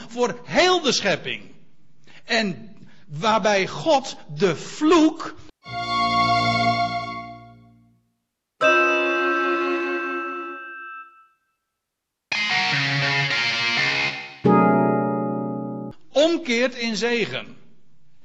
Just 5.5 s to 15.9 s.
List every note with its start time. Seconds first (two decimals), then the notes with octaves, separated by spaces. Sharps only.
5.68 A#1 F5 C#6
8.61 C#4 F4 B4 C5 D#5 E6 G6 E7
12.33 G#5 C6
12.51 A#4 F#5
12.73 C#3
13.02 C#3
13.31 F4 A#4
13.77 C#2
14.44 C3 F#3 A3 D4 G#4 A#4